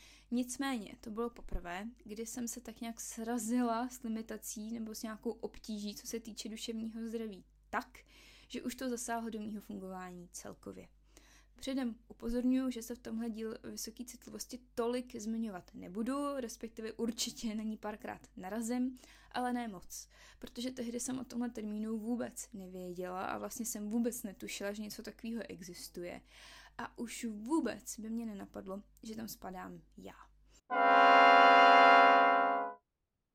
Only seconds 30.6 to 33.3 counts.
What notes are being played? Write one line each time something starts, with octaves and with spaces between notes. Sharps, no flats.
G#3 C4 C#4 B4 F5